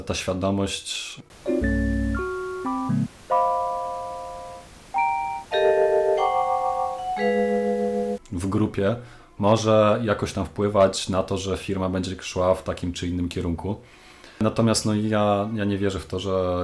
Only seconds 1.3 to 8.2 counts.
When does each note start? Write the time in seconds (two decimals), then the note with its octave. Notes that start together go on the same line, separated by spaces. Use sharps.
1.46 C4 D#4 F4 F#4 C#5 D5
1.61 B1 G2 A3 C#4 C#5 A6
2.15 F#4 C#6 F6
2.65 C4 G5 B5 D6
2.89 A#2 D3 F#3 A3 B3
3.30 C5 D#5 F5 B5 D6
4.94 G5 A#5 D7
5.51 G4 A4 A#4 D#5 F5 A5
6.17 C5 F#5 G5 A#5 C#6 D6
6.98 F#5
7.17 G#3 G#4 B4 F5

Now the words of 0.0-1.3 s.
ta świadomość